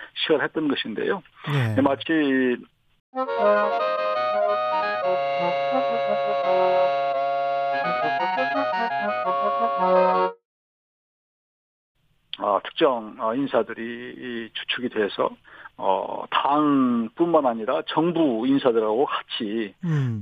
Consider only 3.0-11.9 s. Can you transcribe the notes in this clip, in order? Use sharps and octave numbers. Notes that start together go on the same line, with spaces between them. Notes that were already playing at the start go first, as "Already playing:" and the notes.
C4
A#4 C#5
G#3 F5
C5 D#5
D#5
A#4 C#5
F5
C5 D#5
C5 D#5
D#5 F#5
G#3 F#5
F5
D#5 F#5
A#5
G#5
F#5
F#3 C#5 F5
F3
C4
A#3
G#3
G#3
F#3 C#5 F5
C#5 F5
G#5
F3 D#5 F#5
D#3 F5 G#5
F3 F#5 A#5
A#5
C4 F5 G#5
F5
C#4 D#5 F#5
F#5 A#5
A#3
F5 G#5
G#3
D#5 F#5
F#3 C#5 F5
G#3
A#3
F#3
C#5
C5 D#5
D#5
A#4 C#5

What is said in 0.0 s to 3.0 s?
시작을 했던 것인데요. 네. 마치